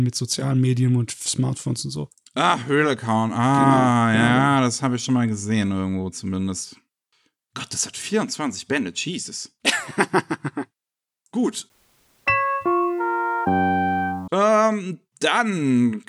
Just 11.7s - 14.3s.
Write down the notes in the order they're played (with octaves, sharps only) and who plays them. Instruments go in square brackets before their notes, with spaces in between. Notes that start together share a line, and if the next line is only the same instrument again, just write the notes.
[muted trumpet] C#5 [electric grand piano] B6 E7
[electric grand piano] F4 [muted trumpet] C#6
[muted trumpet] A#4
[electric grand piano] F#2 [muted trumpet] G5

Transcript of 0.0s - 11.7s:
mit sozialen Medien und Smartphones und so. Ah, Höhlecaun. Ah, genau, ja, das habe ich schon mal gesehen, irgendwo zumindest. Gott, das hat 24 Bände, Jesus. Gut,